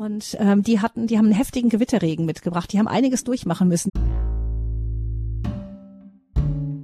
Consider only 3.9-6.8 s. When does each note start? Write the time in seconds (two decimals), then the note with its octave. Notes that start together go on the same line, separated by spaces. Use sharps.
3.95 A1
5.44 G3 C4
6.36 D3 C#4